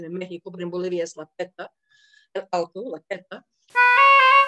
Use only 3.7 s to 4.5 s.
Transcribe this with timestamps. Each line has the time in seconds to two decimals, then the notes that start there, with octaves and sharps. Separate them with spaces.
3.76 B4
3.97 C#5
4.19 C5
4.31 C#5